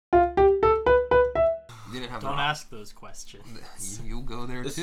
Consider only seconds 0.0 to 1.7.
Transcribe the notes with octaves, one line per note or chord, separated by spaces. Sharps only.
F4
G4
A4
B4
B4
E5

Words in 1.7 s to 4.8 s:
didn't have Don't the, ask those questions. You, you'll go there This too.